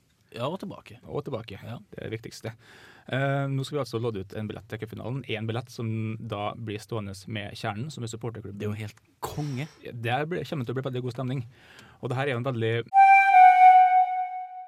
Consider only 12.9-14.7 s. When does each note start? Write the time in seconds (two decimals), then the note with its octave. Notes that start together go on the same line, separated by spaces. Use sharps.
12.93 G5
13.31 F#5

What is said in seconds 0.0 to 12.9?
Ja, og tilbake. Og tilbake. Ja. Det er det viktigste. Eh, nå skal vi altså lodde ut en billett til cupfinalen. Én billett som da blir stående med Kjernen, som er supporterklubben. Det er jo helt konge. Det kommer til å bli veldig god stemning. Og det her er jo en veldig